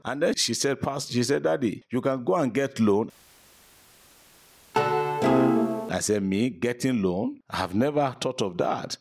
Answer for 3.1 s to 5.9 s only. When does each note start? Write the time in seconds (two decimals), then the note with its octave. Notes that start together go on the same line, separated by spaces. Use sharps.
4.76 D3 F#4 A4
5.22 C3 A#3 E4 G#4
5.55 A3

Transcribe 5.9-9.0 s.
I said, Me getting loan? I have never thought of that.